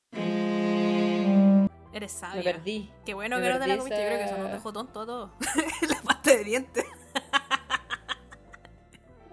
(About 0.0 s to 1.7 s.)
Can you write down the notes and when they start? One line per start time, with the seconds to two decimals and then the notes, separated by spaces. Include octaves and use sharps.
0.13 F3 G#3
1.17 G3